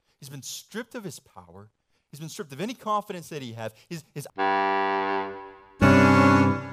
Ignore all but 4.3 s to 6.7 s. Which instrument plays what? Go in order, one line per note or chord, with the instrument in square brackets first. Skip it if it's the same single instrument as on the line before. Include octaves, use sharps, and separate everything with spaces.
[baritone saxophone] G2
[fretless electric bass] G2 C3 [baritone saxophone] E3 [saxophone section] C#4 D4